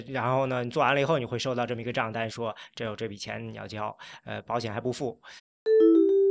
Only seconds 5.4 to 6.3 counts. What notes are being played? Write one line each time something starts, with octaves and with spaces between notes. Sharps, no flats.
A4
E4
G4
G4